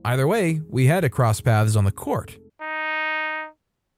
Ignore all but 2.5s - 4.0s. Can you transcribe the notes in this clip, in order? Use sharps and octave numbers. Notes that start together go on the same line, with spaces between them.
D#4